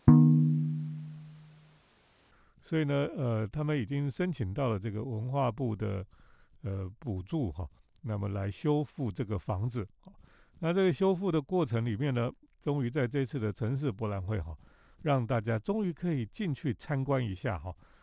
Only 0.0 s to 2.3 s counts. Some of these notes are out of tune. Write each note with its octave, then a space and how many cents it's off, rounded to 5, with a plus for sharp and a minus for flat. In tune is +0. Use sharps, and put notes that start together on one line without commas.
D#3 -20 B3 -25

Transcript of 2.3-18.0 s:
所以呢，呃，他们已经申请到了这个文化部的呃补助哈，那么来修复这个房子。那这个修复的过程里面呢，终于在这次的城市博览会哈，让大家终于可以进去参观一下哈。